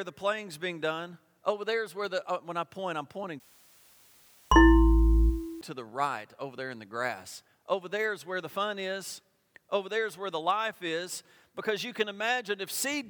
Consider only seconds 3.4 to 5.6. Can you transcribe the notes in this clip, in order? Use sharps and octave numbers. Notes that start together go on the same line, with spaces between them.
A1 E4 C6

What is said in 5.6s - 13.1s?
to the right over there in the grass. Over there is where the fun is. Over there is where the life is. Because you can imagine if seed